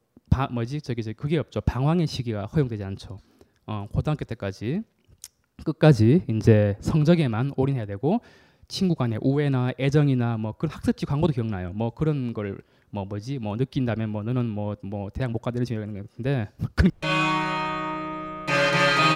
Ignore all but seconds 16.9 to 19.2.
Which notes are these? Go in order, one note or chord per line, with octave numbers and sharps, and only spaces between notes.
D#3 F#3
C#3 F3
C#3 F3
C3 D#3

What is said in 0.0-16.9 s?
바, 뭐지 저기 저 그게 없죠. 방황의 시기가 허용되지 않죠. 어, 고등학교 때까지 끝까지 이제 성적에만 올인해야 되고 친구 간의 우애나 애정이나 뭐 그런 학습지 광고도 기억나요. 뭐 그런 걸 뭐 뭐지 뭐 느낀다면 뭐 너는 뭐뭐 뭐 대학 못 가는 이런 게 있는데 그런